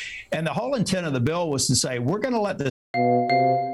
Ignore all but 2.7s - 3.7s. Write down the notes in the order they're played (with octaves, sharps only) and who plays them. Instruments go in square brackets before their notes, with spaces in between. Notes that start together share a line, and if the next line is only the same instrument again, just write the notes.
[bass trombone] B2 [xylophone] F5
[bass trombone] C3 [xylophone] F5